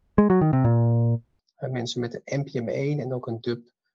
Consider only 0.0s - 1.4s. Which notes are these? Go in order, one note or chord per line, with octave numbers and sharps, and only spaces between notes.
G#3
F#3
D#3
C3
A#2